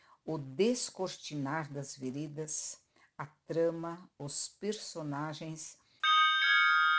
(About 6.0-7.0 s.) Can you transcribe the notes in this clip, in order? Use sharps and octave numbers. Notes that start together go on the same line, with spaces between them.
D#6 G6 C#7 G7
F6 G#6 C#7 G7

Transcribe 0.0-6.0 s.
o descortinar das veredas, a trama, os personagens,